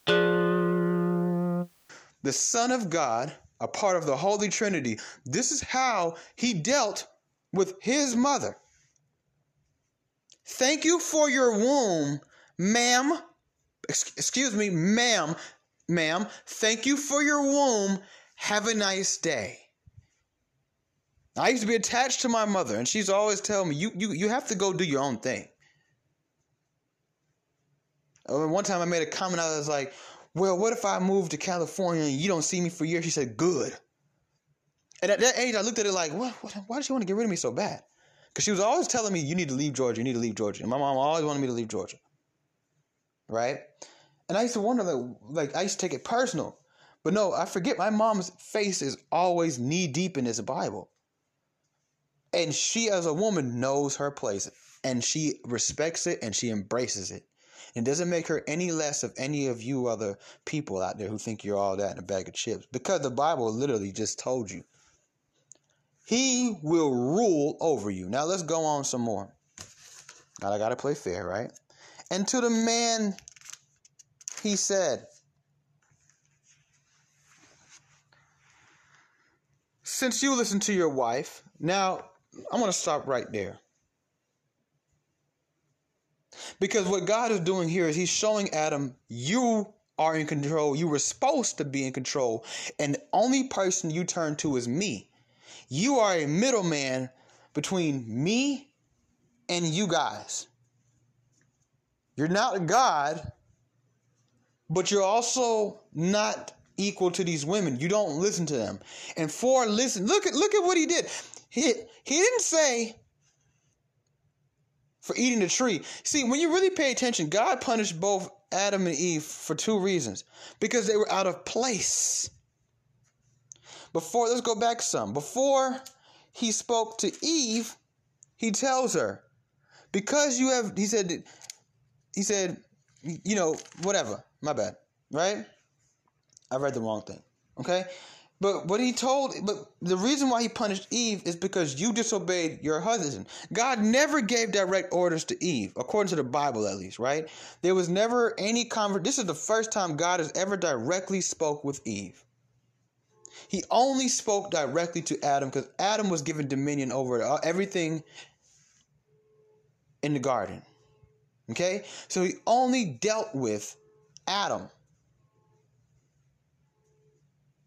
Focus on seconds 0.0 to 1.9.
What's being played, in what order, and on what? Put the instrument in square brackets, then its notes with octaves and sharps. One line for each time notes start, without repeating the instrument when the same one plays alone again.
[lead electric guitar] F3 [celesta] G#4 D5 F#6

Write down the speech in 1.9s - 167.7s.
the Son of God, a part of the Holy Trinity. This is how he dealt with his mother. Thank you for your womb, ma'am. Excuse me, ma'am. Ma'am, thank you for your womb. Have a nice day. I used to be attached to my mother, and she's always telling me, you, you, you have to go do your own thing. Uh, one time I made a comment, I was like, well, what if I move to California and you don't see me for years? She said, Good. And at that age, I looked at it like, what, what, why does she want to get rid of me so bad? Because she was always telling me, you need to leave Georgia, you need to leave Georgia. And my mom always wanted me to leave Georgia. Right? And I used to wonder, like, like I used to take it personal. But no, I forget my mom's face is always knee deep in this Bible. And she, as a woman, knows her place. And she respects it and she embraces it. It doesn't make her any less of any of you other people out there who think you're all that in a bag of chips. Because the Bible literally just told you. He will rule over you. Now let's go on some more. Now I gotta play fair, right? And to the man he said, Since you listen to your wife, now I'm gonna stop right there. Because what God is doing here is He's showing Adam, you are in control. You were supposed to be in control. And the only person you turn to is me. You are a middleman between me and you guys. You're not God, but you're also not equal to these women. You don't listen to them. And for listen, look at look at what he did. He he didn't say for eating the tree. See, when you really pay attention, God punished both Adam and Eve for two reasons because they were out of place. Before, let's go back some. Before he spoke to Eve, he tells her, because you have, he said, he said, you know, whatever, my bad, right? I read the wrong thing, okay? But what he told, but the reason why he punished Eve is because you disobeyed your husband. God never gave direct orders to Eve, according to the Bible at least, right? There was never any convert. This is the first time God has ever directly spoke with Eve. He only spoke directly to Adam because Adam was given dominion over everything in the garden. Okay? So he only dealt with Adam.